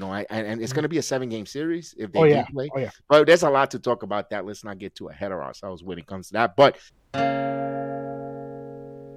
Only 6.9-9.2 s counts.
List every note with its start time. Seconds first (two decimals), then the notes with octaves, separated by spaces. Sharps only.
7.14 C#3 A#3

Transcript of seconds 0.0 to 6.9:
know, I and, and it's going to be a seven game series if they Oh do yeah. play. Oh yeah. But there's a lot to talk about that. Let's not get too ahead of ourselves when it comes to that. But